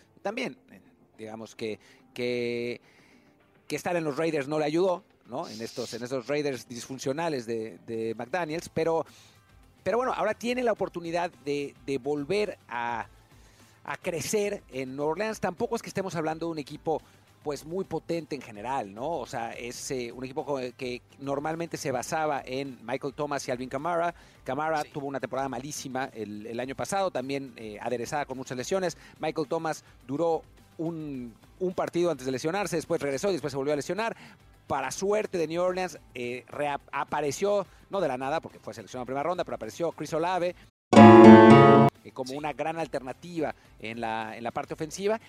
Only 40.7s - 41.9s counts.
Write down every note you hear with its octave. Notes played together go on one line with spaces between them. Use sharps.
F#4
A2 C#4 F4
A3
C#3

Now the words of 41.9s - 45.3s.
eh, como una gran alternativa en la, en la parte ofensiva.